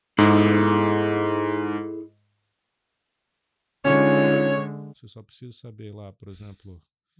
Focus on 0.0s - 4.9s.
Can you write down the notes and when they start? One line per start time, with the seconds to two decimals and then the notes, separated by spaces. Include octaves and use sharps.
0.18 G#2 E4 G#4 A4
3.85 D3 G#3 C#4 D#4 F4 C#5